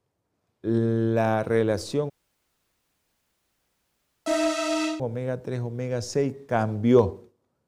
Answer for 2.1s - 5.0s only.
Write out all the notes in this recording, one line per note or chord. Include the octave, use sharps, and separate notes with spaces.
D#4 E5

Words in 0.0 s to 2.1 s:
la relación